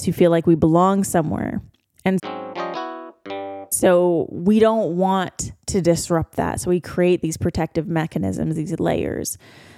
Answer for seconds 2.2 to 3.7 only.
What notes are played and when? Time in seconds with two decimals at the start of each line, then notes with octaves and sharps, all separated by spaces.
2.23 G#2 F#3 C4 C#4
2.55 F3 G3 C#4 C5 D#5
2.74 B3 E4 F#4
3.26 G2 G3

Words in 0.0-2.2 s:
to feel like we belong somewhere. And